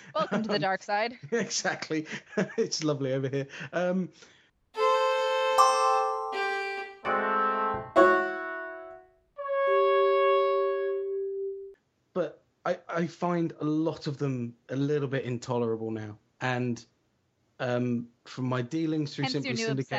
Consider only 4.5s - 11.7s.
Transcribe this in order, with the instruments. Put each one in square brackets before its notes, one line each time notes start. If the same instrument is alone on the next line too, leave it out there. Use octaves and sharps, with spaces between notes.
[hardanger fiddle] A4 C5
[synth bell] G5 C6 D6
[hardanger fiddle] G4
[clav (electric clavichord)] G#3 F#4 D5 [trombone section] A3 C4
[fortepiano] E4 F#4 C#5
[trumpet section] C#5
[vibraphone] G4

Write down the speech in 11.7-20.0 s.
but I, I find a lot of them a little bit intolerable now. And um, from my dealings through Hence Simply your new Syndicated.